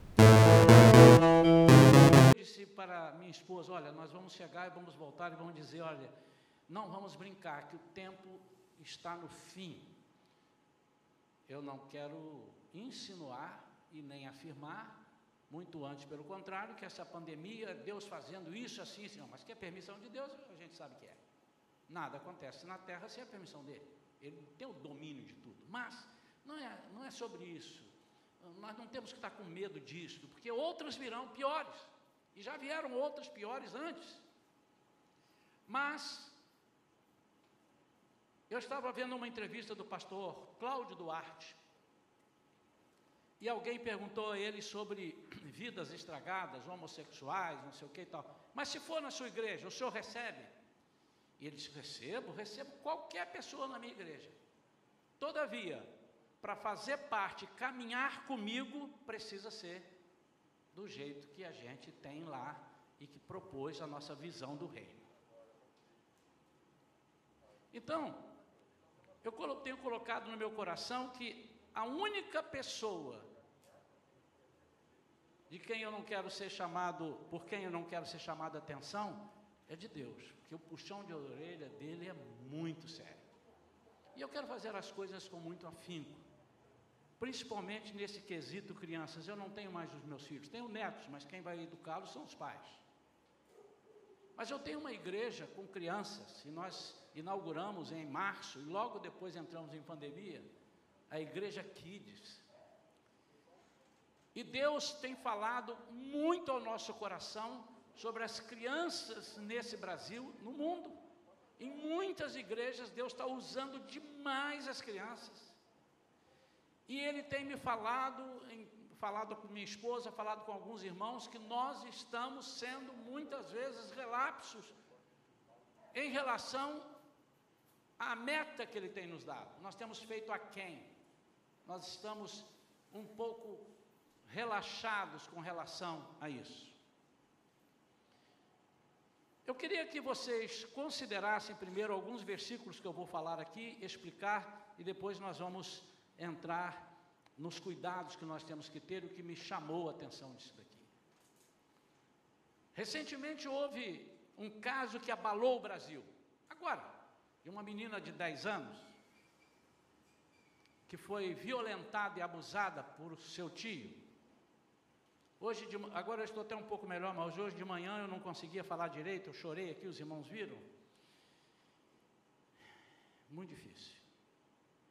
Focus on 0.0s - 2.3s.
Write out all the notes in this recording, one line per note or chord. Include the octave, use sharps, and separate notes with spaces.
A2 A3
E3
A#2 A3
B2 E3
E3
E3
G#2 C3
C#3 E3
C#3
C3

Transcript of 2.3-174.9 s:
disse para minha esposa: Olha, nós vamos chegar e vamos voltar e vamos dizer: Olha, não vamos brincar, que o tempo está no fim. Eu não quero insinuar e nem afirmar muito antes, pelo contrário, que essa pandemia, Deus fazendo isso assim, assim, mas que é permissão de Deus, a gente sabe que é. Nada acontece na terra sem a permissão dele. Ele tem o domínio de tudo. Mas não é, não é sobre isso. Nós não temos que estar com medo disso, porque outras virão piores. E já vieram outras piores antes. Mas eu estava vendo uma entrevista do pastor Cláudio Duarte, e alguém perguntou a ele sobre vidas estragadas, homossexuais, não sei o que e tal. Mas se for na sua igreja, o senhor recebe? E ele disse: recebo, recebo qualquer pessoa na minha igreja. Todavia, para fazer parte, caminhar comigo, precisa ser do jeito que a gente tem lá e que propôs a nossa visão do reino. Então, eu tenho colocado no meu coração que a única pessoa de quem eu não quero ser chamado, por quem eu não quero ser chamado a atenção, é de Deus, porque o puxão de orelha dele é muito sério. E eu quero fazer as coisas com muito afinco, principalmente nesse quesito crianças. Eu não tenho mais os meus filhos, tenho netos, mas quem vai educá-los são os pais. Mas eu tenho uma igreja com crianças, e nós inauguramos em março, e logo depois entramos em pandemia, a igreja Kids. E Deus tem falado muito ao nosso coração sobre as crianças nesse Brasil, no mundo. Em muitas igrejas, Deus está usando demais as crianças. E Ele tem me falado, em, falado com minha esposa, falado com alguns irmãos, que nós estamos sendo muitas vezes relapsos em relação à meta que Ele tem nos dado. Nós temos feito a quem? Nós estamos um pouco relaxados com relação a isso. Eu queria que vocês considerassem primeiro alguns versículos que eu vou falar aqui, explicar e depois nós vamos entrar nos cuidados que nós temos que ter, o que me chamou a atenção disso daqui. Recentemente houve um caso que abalou o Brasil. Agora, de uma menina de 10 anos, que foi violentada e abusada por seu tio. Hoje, de, agora eu estou até um pouco melhor, mas hoje de manhã eu não conseguia falar direito, eu chorei aqui, os irmãos viram. Muito difícil.